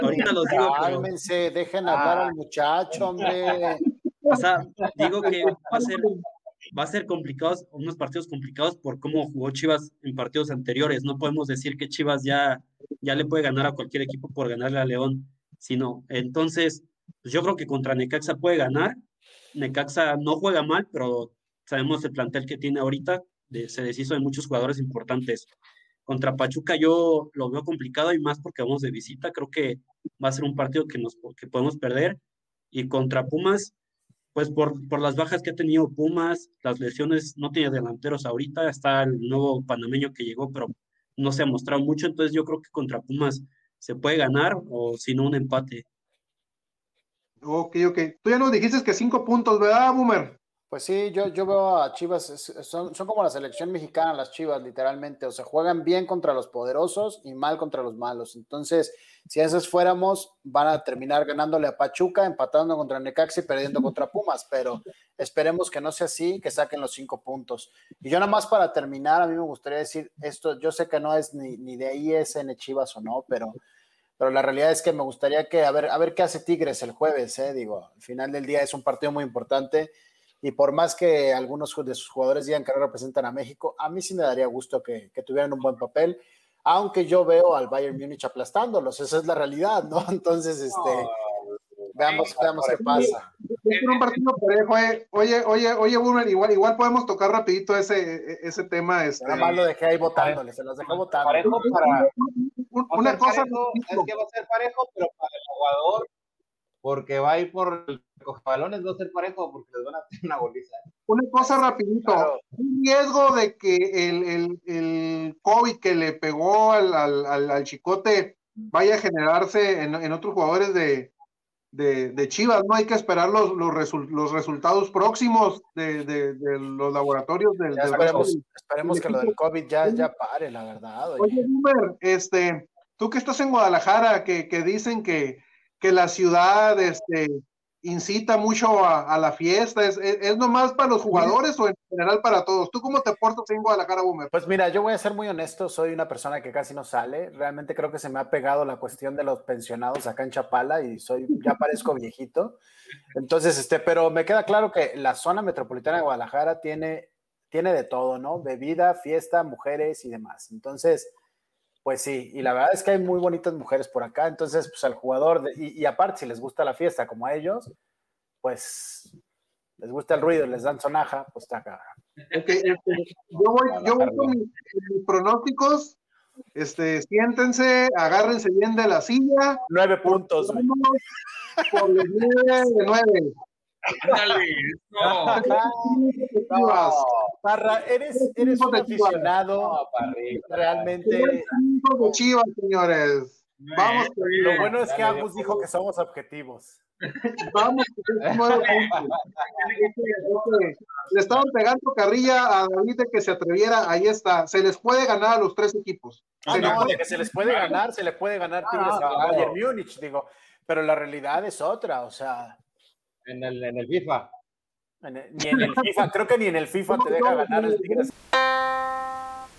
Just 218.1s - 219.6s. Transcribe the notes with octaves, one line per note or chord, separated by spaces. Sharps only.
C4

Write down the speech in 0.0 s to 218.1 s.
ahorita los digo. Cálmense, dejen hablar al muchacho, hombre. O sea, digo que va a ser, va a ser complicados, unos partidos complicados por cómo jugó Chivas en partidos anteriores. No podemos decir que Chivas ya, ya le puede ganar a cualquier equipo por ganarle a León, sino entonces, pues yo creo que contra Necaxa puede ganar. Necaxa no juega mal, pero sabemos el plantel que tiene ahorita, se deshizo de muchos jugadores importantes. Contra Pachuca yo lo veo complicado y más porque vamos de visita, creo que va a ser un partido que, nos, que podemos perder. Y contra Pumas, pues por, por las bajas que ha tenido Pumas, las lesiones, no tiene delanteros ahorita, está el nuevo panameño que llegó, pero no se ha mostrado mucho, entonces yo creo que contra Pumas se puede ganar o si no un empate. Ok, ok. Tú ya nos dijiste que cinco puntos, ¿verdad, Boomer? Pues sí, yo, yo veo a Chivas, son, son, como la selección mexicana, las Chivas, literalmente. O sea, juegan bien contra los poderosos y mal contra los malos. Entonces, si a esos fuéramos, van a terminar ganándole a Pachuca, empatando contra Necaxa y perdiendo contra Pumas. Pero esperemos que no sea así, que saquen los cinco puntos. Y yo nada más para terminar, a mí me gustaría decir esto, yo sé que no es ni, ni de ISN Chivas o no, pero, pero la realidad es que me gustaría que, a ver, a ver qué hace Tigres el jueves, ¿eh? Digo, al final del día es un partido muy importante y por más que algunos de sus jugadores digan que no representan a México, a mí sí me daría gusto que, tuvieran un buen papel, aunque yo veo al Bayern Múnich aplastándolos, esa es la realidad, ¿no? Entonces, este, veamos, veamos qué pasa. Es un partido parejo, eh. Oye, oye, oye, Burner, igual, igual podemos tocar rapidito ese, ese tema. Este... Nada más lo dejé ahí votándole, se los dejé votando. Parejo para... Una cosa... es que va a ser parejo, pero para el jugador porque va a ir por el balones, va a ser parejo porque les van a hacer una goliza. Una cosa rapidito, un riesgo de que el, el, el, COVID que le pegó al, al, al chicote vaya a generarse en, en otros jugadores de, de, de, Chivas, ¿no? Hay que esperar los, los, los resultados próximos de, de, los laboratorios del... esperemos, esperemos que lo del COVID ya, ya pare, la verdad. Oye, Oye este, tú que estás en Guadalajara, que, que dicen que que la ciudad este, incita mucho a, la fiesta? ¿Es, es, nomás para los jugadores o en general para todos? ¿Tú cómo te portas en Guadalajara, Boomer? Pues mira, yo voy a ser muy honesto, soy una persona que casi no sale. Realmente creo que se me ha pegado la cuestión de los pensionados acá en Chapala y soy, ya parezco viejito. Entonces, este, pero me queda claro que la zona metropolitana de Guadalajara tiene, tiene de todo, ¿no? Bebida, fiesta, mujeres y demás. Entonces, pues sí, y la verdad es que hay muy bonitas mujeres por acá, entonces pues al jugador, y, aparte si les gusta la fiesta como a ellos, pues les gusta el ruido, les dan sonaja, pues está acá. Este, yo voy, yo voy con mis, pronósticos, este, siéntense, agárrense bien de la silla. Nueve puntos. Por los nueve de nueve. Dale, no. Parra, eres, eres un aficionado realmente. Chivas, señores. Vamos. Lo bueno es que Agus dijo que somos objetivos. Vamos. Le estaban pegando carrilla a David de que se atreviera. Ahí está. Se les puede ganar a los tres equipos. Ah, no, de que se les puede ganar, se le puede ganar Tigres a Bayern Múnich, digo. Pero la realidad es otra, o sea. En el, en el FIFA. ni en el FIFA, creo que ni en el FIFA te deja ganar el Tigres